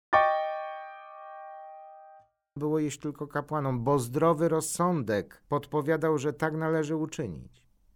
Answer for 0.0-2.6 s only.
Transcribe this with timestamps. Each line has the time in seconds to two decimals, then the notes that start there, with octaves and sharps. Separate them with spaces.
0.13 D#5 G5 C#6 D6 A6